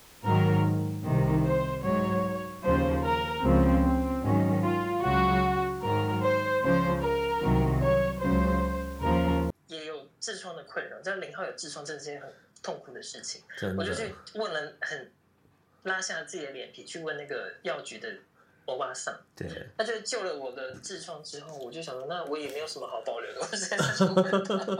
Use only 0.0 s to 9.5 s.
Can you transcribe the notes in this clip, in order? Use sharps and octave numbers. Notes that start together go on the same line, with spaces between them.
G#2 D#3 F#3 A#4
C2 C3 D#3
C5
G#2 F#3 C#5
D#2 C#3 F3 C5
A#4
C#2 C#3 F3 C4
C4
G#2 D#3 F#3 C#4
F4
C#2 C#3 F#3 F#4
G#2 D#3 F#3 A#4
C5
C#2 C#3 F3 C5
A#4
C2 C3 D#3 F#3
C#5
C#2 C#3 F#3 C5
D#2 C#3 F3 A#4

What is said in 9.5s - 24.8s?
也有痔疮的困扰，在零号有痔疮，真的是件很痛苦的事情。我就去问了，很拉下自己的脸皮去问那个药局的欧巴桑。对，他就救了我的痔疮之后，我就想说，那我也没有什么好保留的，我实在是受不了。